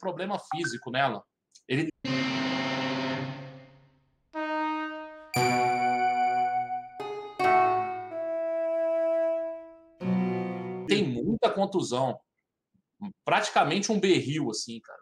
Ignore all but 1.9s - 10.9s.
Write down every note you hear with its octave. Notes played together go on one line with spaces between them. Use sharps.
C#3 C4
D#4
B2 F#5 D7
G#4
A2 F#4
E4
B2 F3 F#3